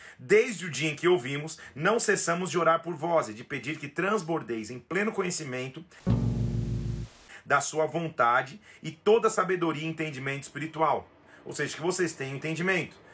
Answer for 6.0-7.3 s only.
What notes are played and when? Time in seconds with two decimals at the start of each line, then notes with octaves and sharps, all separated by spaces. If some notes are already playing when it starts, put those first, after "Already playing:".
6.07 A1 A#2 C#3 F#3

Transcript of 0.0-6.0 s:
desde o dia em que ouvimos, não cessamos de orar por vós e de pedir que transbordeis em pleno conhecimento